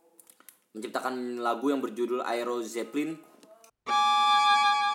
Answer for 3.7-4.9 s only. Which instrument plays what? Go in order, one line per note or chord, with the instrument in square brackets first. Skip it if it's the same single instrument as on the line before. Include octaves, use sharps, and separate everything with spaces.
[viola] G#5 D6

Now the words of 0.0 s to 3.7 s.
menciptakan lagu yang berjudul Aero Zeppelin